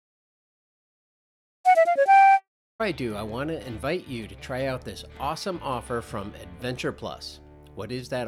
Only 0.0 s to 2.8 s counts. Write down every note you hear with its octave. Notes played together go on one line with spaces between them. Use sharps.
F#5
E5
F5
C#5
G5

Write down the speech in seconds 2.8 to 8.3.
I do, I want to invite you to try out this awesome offer from Adventure Plus. What is that